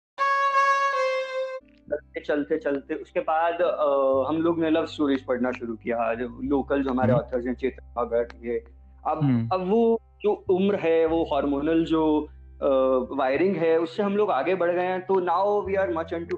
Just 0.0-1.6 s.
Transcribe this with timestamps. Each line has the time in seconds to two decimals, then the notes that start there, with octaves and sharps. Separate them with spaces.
0.18 C#5
0.54 C#5
0.96 C5